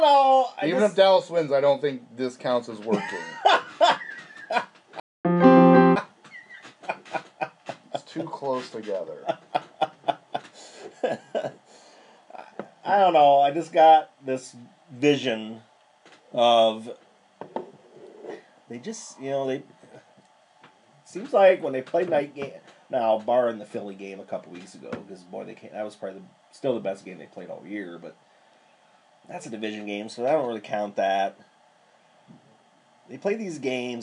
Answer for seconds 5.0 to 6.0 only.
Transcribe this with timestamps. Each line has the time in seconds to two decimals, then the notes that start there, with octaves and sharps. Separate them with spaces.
5.25 F3
5.40 C4 G4 C5
5.57 F3
5.73 C4 G4 C5